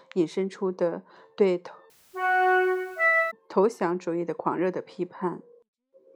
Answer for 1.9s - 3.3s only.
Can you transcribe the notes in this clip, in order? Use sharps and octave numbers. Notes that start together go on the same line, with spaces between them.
F#4
E5